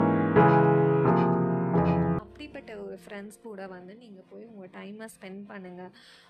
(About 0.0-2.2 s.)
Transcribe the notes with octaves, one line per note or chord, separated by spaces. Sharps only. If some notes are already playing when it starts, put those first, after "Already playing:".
Already playing: G#2 E3 A#3 C#4
C#3 E3 G#3
C3 F3 A#3 E4 G#4
F2 C#3 E3